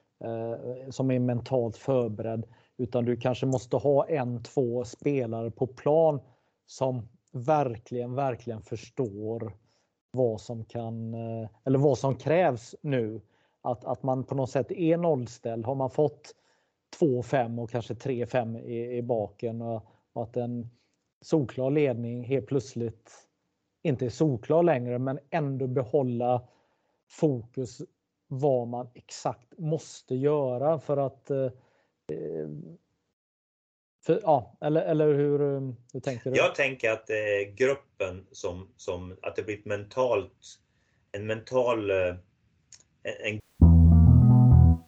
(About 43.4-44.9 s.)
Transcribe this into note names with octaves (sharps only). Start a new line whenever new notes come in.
E2 B3
E2
A#3
B2
G#3
B2
E2 B3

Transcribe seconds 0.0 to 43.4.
eh, som är mentalt förberedd utan du kanske måste ha en, två spelare på plan som verkligen, verkligen förstår vad som kan eh, eller vad som krävs nu. Att, att man på något sätt är nollställd. Har man fått 2-5 och kanske 3-5 i, i baken och, och att en solklar ledning helt plötsligt inte är solklar längre men ändå behålla fokus vad man exakt måste göra för att eh, eh för, ja, eller, eller hur, eh, hur tänker du? Jag tänker att det är gruppen som, som att det blir ett mentalt, en mental eh, en